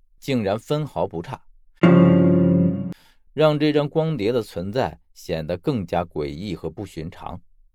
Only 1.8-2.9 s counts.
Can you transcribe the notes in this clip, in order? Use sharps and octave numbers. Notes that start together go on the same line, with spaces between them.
C2 G2 C#3 F3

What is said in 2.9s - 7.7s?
让这张光碟的存在显得更加诡异和不寻常。